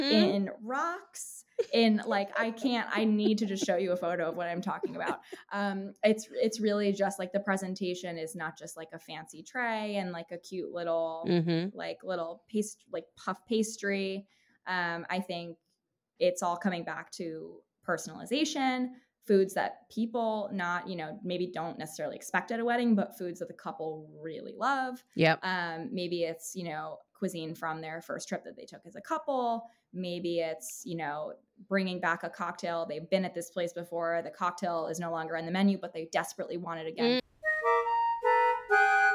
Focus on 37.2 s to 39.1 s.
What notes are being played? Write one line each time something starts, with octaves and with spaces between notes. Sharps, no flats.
D#5
A#4 E5 D6
A#5
A4 B4 A#5
G#4 G5 F#6